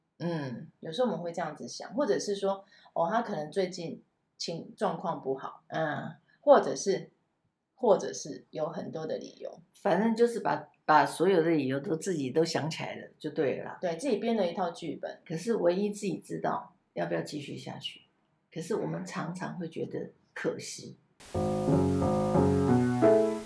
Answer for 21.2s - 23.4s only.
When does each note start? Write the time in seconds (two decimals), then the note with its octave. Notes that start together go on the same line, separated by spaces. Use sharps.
21.34 G#1
21.68 F#2 C#3
22.01 G#1
22.35 F#2 C#3
22.68 B2
23.02 A3 E4 G#4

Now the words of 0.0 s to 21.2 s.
嗯，有时候我们会这样子想，或者是说，哦，他可能最近情状况不好，嗯，或者是，或者是有很多的理由，反正就是把把所有的理由都自己都想起来了，就对了啦，对自己编了一套剧本，可是唯一自己知道要不要继续下去，可是我们常常会觉得可惜，